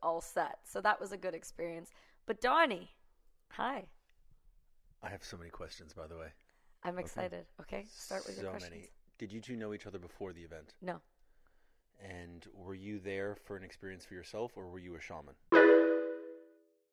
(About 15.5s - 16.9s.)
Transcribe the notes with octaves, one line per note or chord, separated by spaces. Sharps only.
E4 G#4 B4 D5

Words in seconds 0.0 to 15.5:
All set. So that was a good experience. But Donnie, hi. I have so many questions, by the way. I'm excited. Okay, start with your so questions. many. Did you two know each other before the event? No, And were you there for an experience for yourself, or were you a shaman?